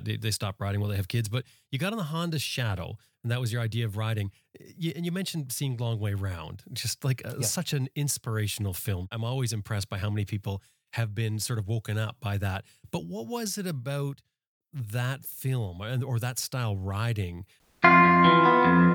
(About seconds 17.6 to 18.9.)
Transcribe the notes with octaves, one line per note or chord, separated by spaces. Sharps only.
F2 F4
F2
E3
B3
F2